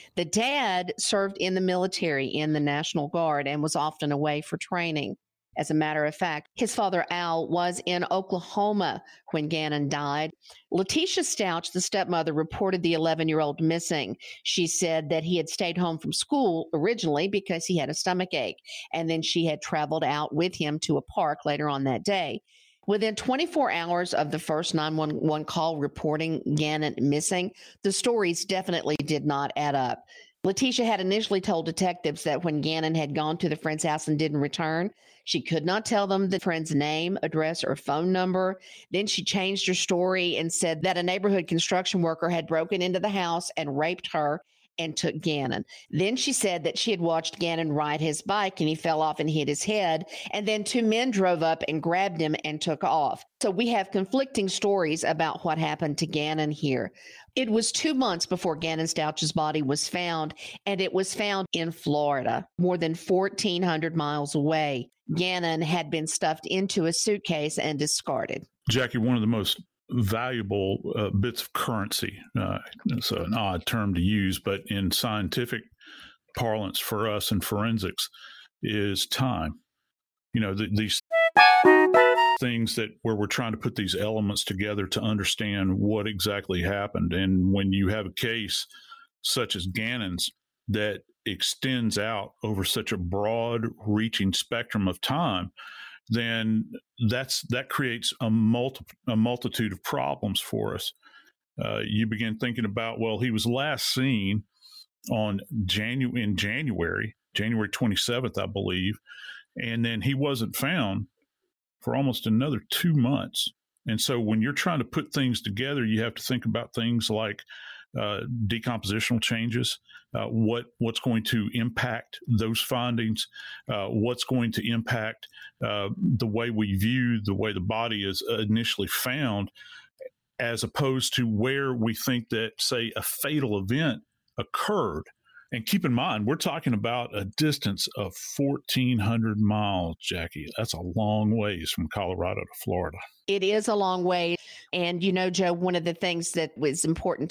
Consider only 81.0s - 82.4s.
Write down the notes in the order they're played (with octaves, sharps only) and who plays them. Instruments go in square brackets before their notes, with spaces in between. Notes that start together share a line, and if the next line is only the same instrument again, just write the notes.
[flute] E5
[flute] F#5 [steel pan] G#5 A5 D6
[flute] D#4 [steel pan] F#4
[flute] B4 [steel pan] E5 A5
[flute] A#5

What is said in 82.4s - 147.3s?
things that where we're trying to put these elements together to understand what exactly happened. And when you have a case such as Gannon's that extends out over such a broad reaching spectrum of time, then that's that creates a multi, a multitude of problems for us uh, you begin thinking about, well, he was last seen on Janu- in January, January 27th, I believe, and then he wasn't found for almost another two months. And so when you're trying to put things together, you have to think about things like uh, decompositional changes, uh, what what's going to impact those findings, uh, what's going to impact uh, the way we view the way the body is initially found, as opposed to where we think that, say, a fatal event occurred. And keep in mind, we're talking about a distance of 1,400 miles, Jackie. That's a long ways from Colorado to Florida. It is a long way. And, you know, Joe, one of the things that was important